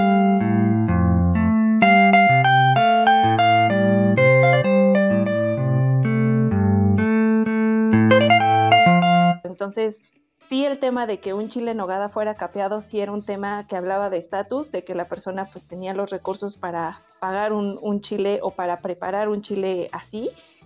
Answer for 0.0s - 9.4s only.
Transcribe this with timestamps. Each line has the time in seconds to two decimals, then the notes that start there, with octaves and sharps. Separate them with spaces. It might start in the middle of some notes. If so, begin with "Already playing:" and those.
Already playing: G3 A3 F5
0.40 A2
0.88 F2
1.35 A3
1.82 G3 F5
2.13 F5
2.29 C3
2.44 G5
2.76 A3 F5
3.07 G5
3.24 A2
3.39 F5
3.70 G3 D5
4.17 C3 C5
4.43 F5
4.53 D5
4.64 G3 C5
4.95 D5
5.10 A2
5.26 D5
5.57 C3
6.05 A3
6.51 G2
6.98 A3
7.46 A3
7.93 A2
8.11 C5
8.21 D5
8.30 F5
8.40 A3 G5
8.72 F5
8.86 F3
9.02 F5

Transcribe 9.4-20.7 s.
Entonces, sí el tema de que un chile en nogada fuera capeado sí era un tema que hablaba de estatus, de que la persona pues tenía los recursos para pagar un, un, chile o para preparar un chile así.